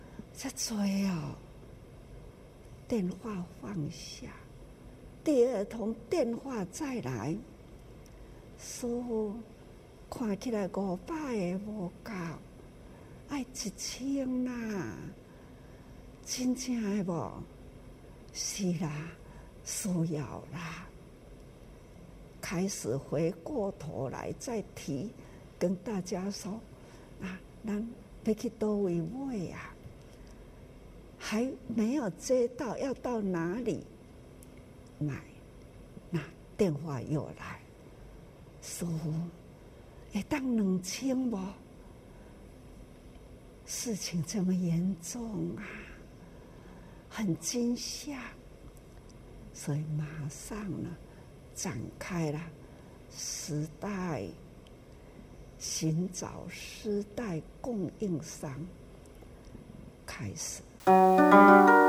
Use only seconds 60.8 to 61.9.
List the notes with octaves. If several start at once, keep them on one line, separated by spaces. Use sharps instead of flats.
F#3
D4
G3
F#4
A#4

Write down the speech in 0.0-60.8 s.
这追哦！电话放下，第二通电话再来，说。看起来五百个无够，爱一千呐，真正的无？是啦，需要啦。开始回过头来再提，跟大家说啊，咱要去叨位买呀？还没有接到，要到哪里买？那电话又来。师父，会当两千不？事情这么严重啊，很惊吓，所以马上呢，展开了丝带，寻找丝带供应商，开始